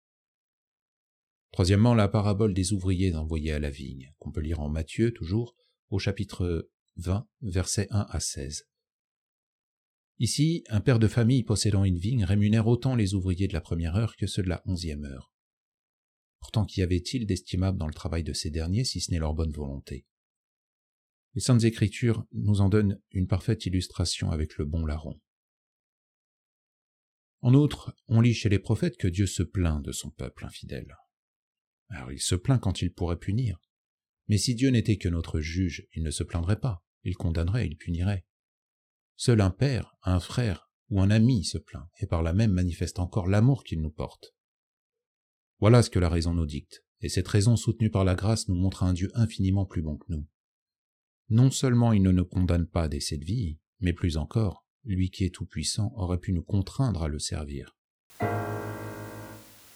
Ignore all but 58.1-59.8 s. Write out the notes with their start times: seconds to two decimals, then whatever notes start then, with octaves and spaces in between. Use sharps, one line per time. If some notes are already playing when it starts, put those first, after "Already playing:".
58.20 G#1 A2 G#3 F5 B6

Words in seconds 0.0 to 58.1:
Troisièmement, la parabole des ouvriers envoyés à la vigne, qu'on peut lire en Matthieu toujours, au chapitre 20, versets 1 à 16. Ici, un père de famille possédant une vigne rémunère autant les ouvriers de la première heure que ceux de la onzième heure. Pourtant, qu'y avait-il d'estimable dans le travail de ces derniers si ce n'est leur bonne volonté? Les Saintes Écritures nous en donnent une parfaite illustration avec le bon larron. En outre, on lit chez les prophètes que Dieu se plaint de son peuple infidèle. Alors il se plaint quand il pourrait punir. Mais si Dieu n'était que notre juge, il ne se plaindrait pas, il condamnerait, il punirait. Seul un père, un frère ou un ami se plaint, et par là même manifeste encore l'amour qu'il nous porte. Voilà ce que la raison nous dicte, et cette raison soutenue par la grâce nous montre un Dieu infiniment plus bon que nous. Non seulement il ne nous condamne pas dès cette vie, mais plus encore, lui qui est tout-puissant aurait pu nous contraindre à le servir.